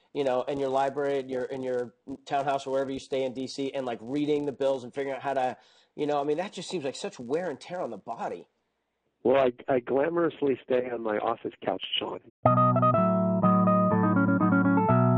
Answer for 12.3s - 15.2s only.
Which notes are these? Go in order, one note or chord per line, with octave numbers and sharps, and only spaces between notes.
B2 F#3 D#5
D#5
E5
D#5
A2 F#3 E5
A2 F#3 D#5
D#5
A2 F#3 A4
D#4
C#4
C#4
A2 F#3 D#4
C#4
C#4
A4
B2 F#3 E5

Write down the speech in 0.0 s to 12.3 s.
you know, in your library, in your in your townhouse or wherever you stay in DC, and like reading the bills and figuring out how to, you know, I mean, that just seems like such wear and tear on the body. Well, I, I glamorously stay on my office couch, Sean.